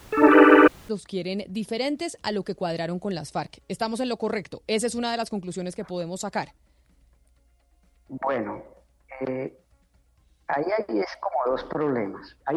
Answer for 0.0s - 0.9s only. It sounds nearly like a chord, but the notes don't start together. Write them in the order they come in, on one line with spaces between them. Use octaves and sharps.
A4 D4 D#4 G4 B4